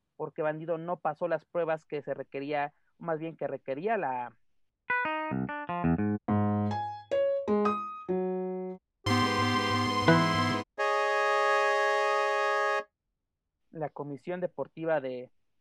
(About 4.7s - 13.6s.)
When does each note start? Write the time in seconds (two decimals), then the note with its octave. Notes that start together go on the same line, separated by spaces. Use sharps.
4.90 B4
5.05 D#4
5.31 C2
5.49 D4
5.69 F3
5.84 E2
5.98 G#2
6.28 G#2
6.71 G#5
7.11 C#5
7.48 G#3
7.65 D#6
8.09 F#3
9.06 G#2 B3 G4 C6
10.08 E3 E4 B4
10.78 G#4 C#5 D#5